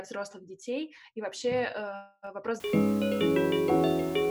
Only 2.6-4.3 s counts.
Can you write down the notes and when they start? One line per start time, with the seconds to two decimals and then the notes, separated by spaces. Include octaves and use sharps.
2.64 G#4
2.73 G#2 G#3 C#4 B4
3.02 C#5
3.12 B4
3.21 F#2 E3 C#4 G#4
3.36 F#4
3.52 G#4
3.68 E2 E3 C#4 F#4 B4
3.84 E5
3.99 B4
4.15 G#4